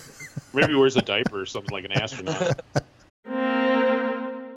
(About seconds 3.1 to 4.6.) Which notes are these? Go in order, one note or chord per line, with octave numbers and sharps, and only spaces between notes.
A#3 C4